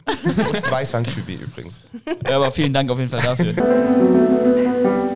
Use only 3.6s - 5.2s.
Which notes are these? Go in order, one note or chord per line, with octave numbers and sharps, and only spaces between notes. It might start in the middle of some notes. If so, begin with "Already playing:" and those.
Already playing: G3 A3 B3
C4
B3
F#3
A3
B3
B3
B3
G3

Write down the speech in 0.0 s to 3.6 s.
Und Weißwein Cuvée übrigens. Ja, aber vielen Dank auf jeden Fall dafür.